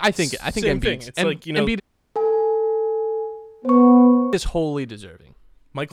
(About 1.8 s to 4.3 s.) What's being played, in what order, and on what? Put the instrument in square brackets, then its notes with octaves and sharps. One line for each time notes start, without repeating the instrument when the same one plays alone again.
[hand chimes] A4 G#5
[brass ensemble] B3 [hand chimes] C5 C#6